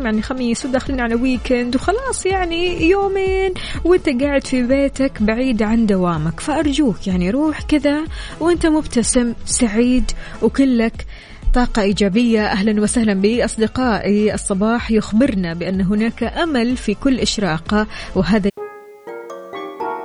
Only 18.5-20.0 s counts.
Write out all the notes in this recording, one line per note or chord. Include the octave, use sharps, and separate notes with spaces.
G#4
F4 A#4 D5 G5
C#5 E5 D6
D#4 G4 F5 C#6
E4 F#4 A#4 A5 A#5